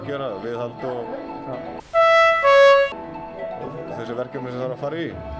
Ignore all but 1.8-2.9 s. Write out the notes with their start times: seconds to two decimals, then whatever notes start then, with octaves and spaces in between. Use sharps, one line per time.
1.95 E5
2.44 C#5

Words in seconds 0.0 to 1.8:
að gera, viðhald og,